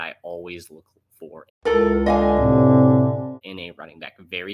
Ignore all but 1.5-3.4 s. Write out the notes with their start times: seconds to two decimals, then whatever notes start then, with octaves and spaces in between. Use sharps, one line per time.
1.65 C#2 E4 A4 A#4
2.06 D3 D#5 F5 G#5
2.39 A2 C3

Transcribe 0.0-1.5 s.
I always look for